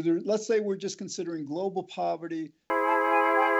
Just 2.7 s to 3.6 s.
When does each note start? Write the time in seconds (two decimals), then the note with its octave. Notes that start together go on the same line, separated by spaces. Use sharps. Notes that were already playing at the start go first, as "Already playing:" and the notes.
Already playing: E4 G#4 C5
2.86 A5
3.11 G#5
3.35 G5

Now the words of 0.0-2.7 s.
there, let's say we're just considering global poverty